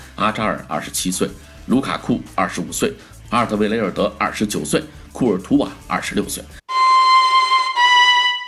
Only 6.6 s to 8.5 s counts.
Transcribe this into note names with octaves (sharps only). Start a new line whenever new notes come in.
C6
B5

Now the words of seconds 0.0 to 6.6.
阿扎尔二十七岁。卢卡库二十五岁，阿尔特维雷尔德二十九岁，库尔图瓦二十六岁，